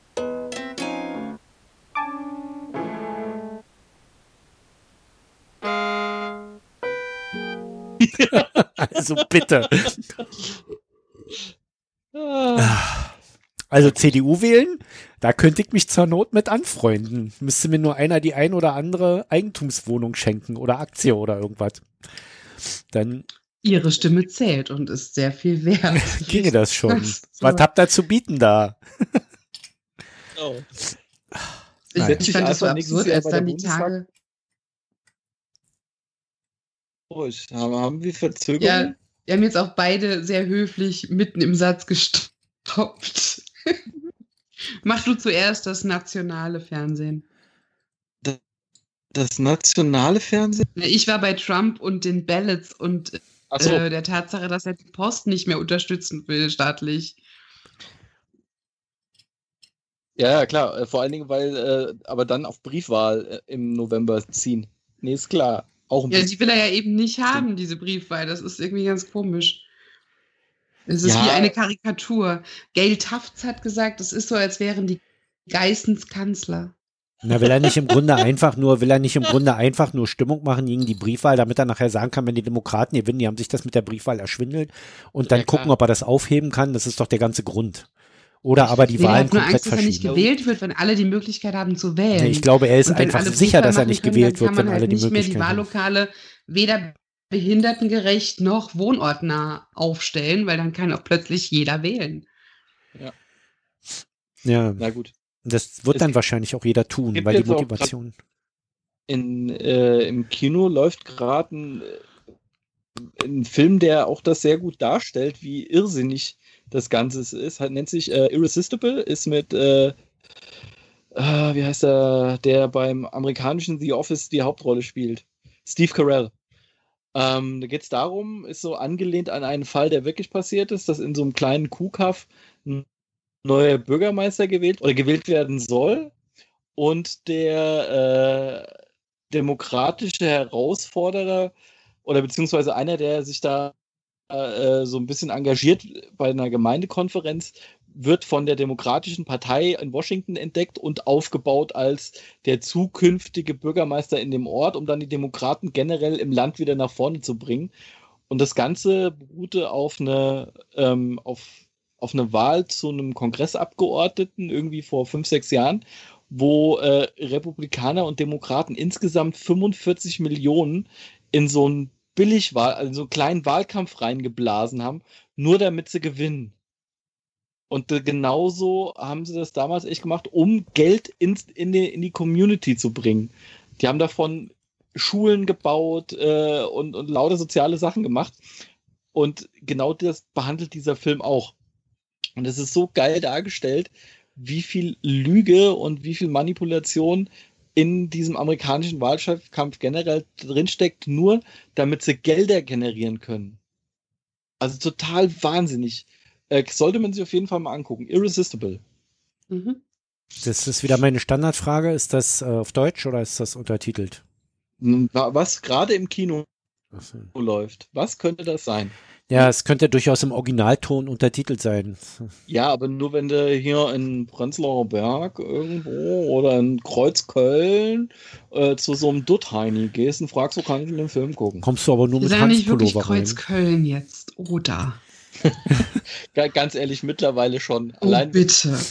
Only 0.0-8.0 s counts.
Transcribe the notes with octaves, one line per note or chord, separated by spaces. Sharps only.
E2 G#3 B4
C4 E5
F3 C4 C#4 D#4 F5 G#5
D2
C#4 D4 G#5 A5 D6
A2 C#3 E3 F3 G#3 A3
G#3 F5
B4 G5
F#3 A#3 G#4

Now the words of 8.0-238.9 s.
also bitte. Ah, Also CDU wählen, da könnte ich mich zur Not mit anfreunden. Müsste mir nur einer die ein oder andere Eigentumswohnung schenken oder Aktie oder irgendwas. Dann Ihre Stimme zählt und ist sehr viel wert. ginge das schon. Das- Was habt ihr zu bieten da? genau. Ich, ich fand das so absurd, als dann die Bundestag- Tage. Oh, ich, haben, haben wir Verzögerungen? Ja, wir haben jetzt auch beide sehr höflich mitten im Satz gestoppt. Mach du zuerst das nationale Fernsehen. Das nationale Fernsehen? Ich war bei Trump und den Ballots und Achso, äh, der Tatsache, dass er die Post nicht mehr unterstützen will, staatlich. ja, ja, klar. Äh, Vor allen Dingen, weil, äh, aber dann auf Briefwahl äh, im November ziehen. Nee, ist klar. Auch Ja, die will er ja eben nicht haben, diese Briefwahl. Das ist irgendwie ganz komisch. Es ist Ja. wie eine Karikatur. Gail Tafts hat gesagt, es ist so, als wären die Geissens Kanzler. Na, will er nicht im Grunde einfach nur, will er nicht im Grunde einfach nur Stimmung machen gegen die Briefwahl, damit er nachher sagen kann, wenn die Demokraten gewinnen, die haben sich das mit der Briefwahl erschwindelt und dann Ja, gucken, ob er das aufheben kann. Das ist doch der ganze Grund. Oder aber die Nee, er Wahlen hat nur komplett Angst, dass er nicht verschieben. gewählt wird, wenn alle die Möglichkeit haben zu wählen. Nee, ich glaube, er ist einfach sicher, dass er nicht können, gewählt wird, kann wenn man alle halt die nicht mehr die Möglichkeit haben. Wahllokale weder behindertengerecht noch wohnortnah aufstellen, weil dann kann auch plötzlich jeder wählen. Ja, Na gut. das wird Es dann wahrscheinlich auch jeder tun, weil die Motivation. In, äh, Im Kino läuft gerade ein, äh, ein Film, der auch das sehr gut darstellt, wie irrsinnig das Ganze ist. Hat, nennt sich äh, Irresistible, ist mit, äh, äh, wie heißt er, der beim amerikanischen The Office die Hauptrolle spielt. Steve Carell. Ähm, da geht es darum, ist so angelehnt an einen Fall, der wirklich passiert ist, dass in so einem kleinen Kuhkaff ein neuer Bürgermeister gewählt oder gewählt werden soll und der äh, demokratische Herausforderer oder beziehungsweise einer, der sich da äh, so ein bisschen engagiert bei einer Gemeindekonferenz, wird von der Demokratischen Partei in Washington entdeckt und aufgebaut als der zukünftige Bürgermeister in dem Ort, um dann die Demokraten generell im Land wieder nach vorne zu bringen. Und das Ganze beruhte auf eine, ähm, auf, auf eine Wahl zu einem Kongressabgeordneten irgendwie vor fünf, sechs Jahren, wo äh, Republikaner und Demokraten insgesamt 45 Millionen in so einen Billigwahl, also so einen kleinen Wahlkampf reingeblasen haben, nur damit sie gewinnen. Und genauso haben sie das damals echt gemacht, um Geld ins, in, die, in die Community zu bringen. Die haben davon Schulen gebaut äh, und, und lauter soziale Sachen gemacht. Und genau das behandelt dieser Film auch. Und es ist so geil dargestellt, wie viel Lüge und wie viel Manipulation in diesem amerikanischen Wahlkampf generell drinsteckt, nur damit sie Gelder generieren können. Also total wahnsinnig. Äh, sollte man sich auf jeden Fall mal angucken. Irresistible. Mhm. Das ist wieder meine Standardfrage. Ist das äh, auf Deutsch oder ist das untertitelt? Was gerade im Kino so. läuft. Was könnte das sein? Ja, es könnte durchaus im Originalton untertitelt sein. Ja, aber nur wenn du hier in Prenzlauer Berg irgendwo oder in Kreuzköln äh, zu so einem Duttheini gehst und fragst, wo kann ich den Film gucken? Kommst du aber nur Wir mit sagen nicht wirklich Hans-Pullover rein. Kreuzköln jetzt, oder? Ganz ehrlich, mittlerweile schon. Oh, Allein bitte.